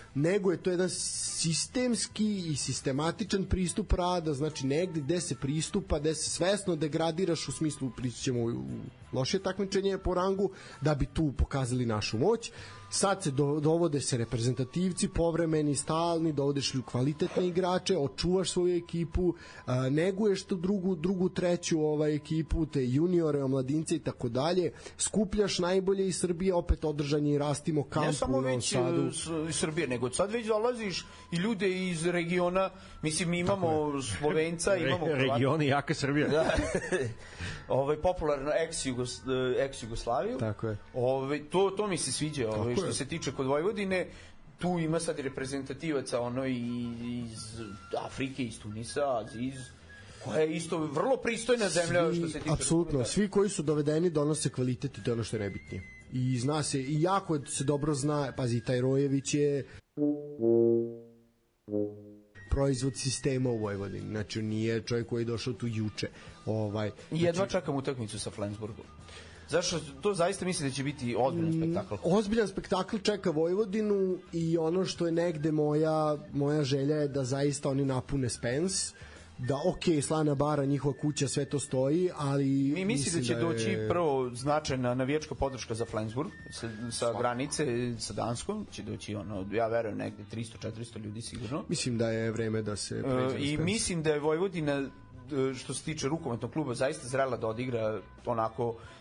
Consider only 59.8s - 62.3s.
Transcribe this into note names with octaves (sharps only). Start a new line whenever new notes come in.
D3
A#2
G#2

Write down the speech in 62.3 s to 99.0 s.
proizvod sistema u Vojvodini, znači on nije čovjek koji je došao tu juče. Ovaj, I jedva čekam utakmicu sa Flensburgom. Zašto to zaista mislim da će biti ozbiljan spektakl. ozbiljan spektakl čeka Vojvodinu i ono što je negde moja moja želja je da zaista oni napune Spence da ok, Slana Bara, njihova kuća, sve to stoji, ali Mi mislim da će je- doći prvo značajna navijačka podrška za Flensburg sa, sa granice sa Danskom, će doći ono, ja verujem negde 300-400 ljudi sigurno. Mislim da je vreme da se E, I mislim da je Vojvodina što se tiče rukometnog kluba zaista zrela da odigra onako